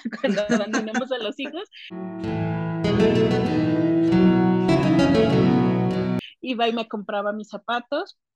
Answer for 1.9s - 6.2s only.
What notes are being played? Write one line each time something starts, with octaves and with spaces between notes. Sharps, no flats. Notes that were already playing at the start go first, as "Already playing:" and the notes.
Already playing: A2 F#3
A2 E3
B2 F#3 G#3
A3
A3
B3
A2 E3 D#4
B2 F#3
C#3 E3 E4
D#4
C#4
A3
B2 F#3 B3
B2 F#3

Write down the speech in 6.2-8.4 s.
Iba y me compraba mis zapatos